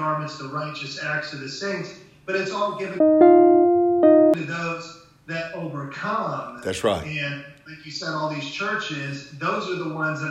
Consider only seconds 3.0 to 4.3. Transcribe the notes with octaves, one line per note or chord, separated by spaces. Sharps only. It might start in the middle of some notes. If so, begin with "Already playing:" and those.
Already playing: D#4 D#5
F4 F5
D#4 D#5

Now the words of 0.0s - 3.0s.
garments? The righteous acts of the saints. But it's all given